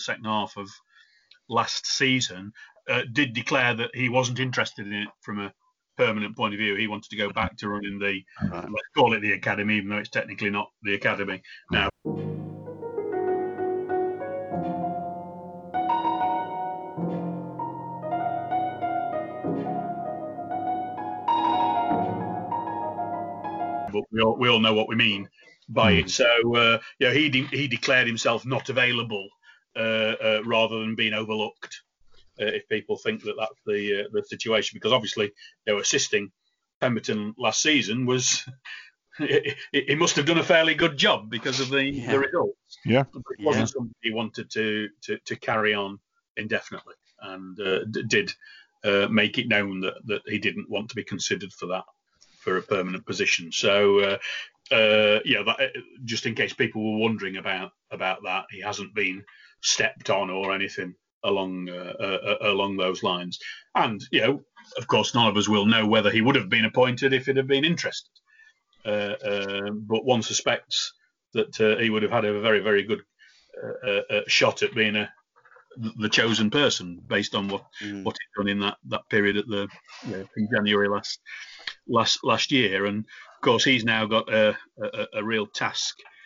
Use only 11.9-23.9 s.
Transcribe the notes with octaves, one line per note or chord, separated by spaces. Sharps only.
G#1 G#2 D#3 F#3 A#3
B4
A#4
G#4
F#4
F#4
F#4
F#4
C#5
F#1 F2 F3 F5
F5
F#5
A#5
A#5
F#5
F1 F2 F3
A#5
D#5
F5
F#5
F#5
F5
D#5
C#2 C#3 F3 G#3 D#5
F#5
F5
D#5
D#5
F5
F#5
F#5
G#5
A#5
G#5
A#5
F#5
G#5
F5
A#1 G#2 F#3 A#3 F#5
G#5
A#5
G#5
D#5
F5
B5
G#5
F5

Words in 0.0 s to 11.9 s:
second half of last season, uh, did declare that he wasn't interested in it from a permanent point of view. He wanted to go back to running the right. let's call it the academy, even though it's technically not the academy now.